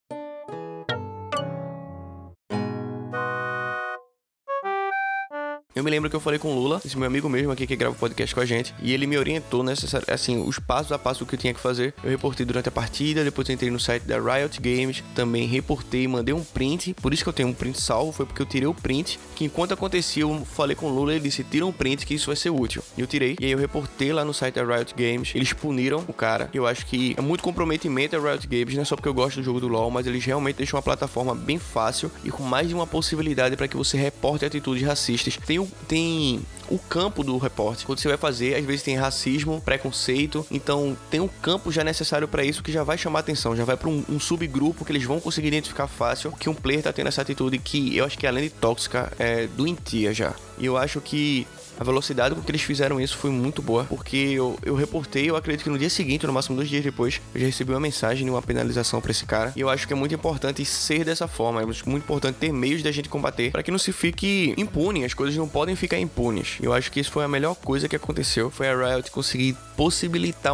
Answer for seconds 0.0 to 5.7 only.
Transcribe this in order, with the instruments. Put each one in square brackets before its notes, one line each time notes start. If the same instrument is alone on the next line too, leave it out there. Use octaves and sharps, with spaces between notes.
[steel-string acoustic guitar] D4
E3 G#4
[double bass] G2 [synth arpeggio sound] B2 A#4 [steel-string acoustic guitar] A4
[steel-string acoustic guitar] G2 C#4 [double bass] C3 E3 [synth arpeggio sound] D4 F#6
[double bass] F2
[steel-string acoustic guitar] G#2 B2 G#5 [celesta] G#4
[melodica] F#4 D#5 [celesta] B4 F#5 C6
[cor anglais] C#5
G4
G5
D4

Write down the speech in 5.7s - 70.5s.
Eu me lembro que eu falei com o Lula, esse meu amigo mesmo aqui que grava o podcast com a gente, e ele me orientou nessa, assim, os passos a passo que eu tinha que fazer. Eu reportei durante a partida, depois entrei no site da Riot Games, também reportei, mandei um print, por isso que eu tenho um print salvo, foi porque eu tirei o print, que enquanto acontecia eu falei com o Lula, ele disse, tira um print que isso vai ser útil. Eu tirei, e aí eu reportei lá no site da Riot Games, eles puniram o cara. Eu acho que é muito comprometimento a Riot Games, não é só porque eu gosto do jogo do LoL, mas eles realmente deixam uma plataforma bem fácil e com mais de uma possibilidade para que você reporte atitudes racistas. Tem o, tem o campo do reporte. Quando você vai fazer, às vezes tem racismo, preconceito, então tem um campo já necessário para isso que já vai chamar atenção, já vai para um, um, subgrupo que eles vão conseguir identificar fácil que um player tá tendo essa atitude que eu acho que além de tóxica é doentia já. E eu acho que a velocidade com que eles fizeram isso foi muito boa, porque eu, eu reportei, eu acredito que no dia seguinte, no máximo dois dias depois, eu já recebi uma mensagem de uma penalização para esse cara. E eu acho que é muito importante ser dessa forma, é muito importante ter meios da gente combater para que não se fique impune, as coisas não podem ficar impunes. Eu acho que isso foi a melhor coisa que aconteceu, foi a Riot conseguir possibilitar